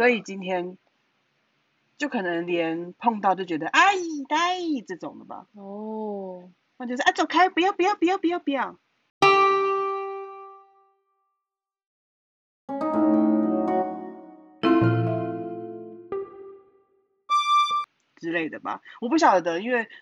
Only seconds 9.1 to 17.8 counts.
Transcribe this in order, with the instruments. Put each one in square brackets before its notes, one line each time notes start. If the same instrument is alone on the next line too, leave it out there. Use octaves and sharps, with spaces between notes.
[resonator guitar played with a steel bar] G4
[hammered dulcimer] C#4
D#4
A2
G5
F#3
F#4
[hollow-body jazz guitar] A3 F4 [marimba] C4 E4
[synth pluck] A#2 F3 F6
[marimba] E5
[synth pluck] G4
[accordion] D6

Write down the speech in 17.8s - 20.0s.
之类的吧，我不晓得，因为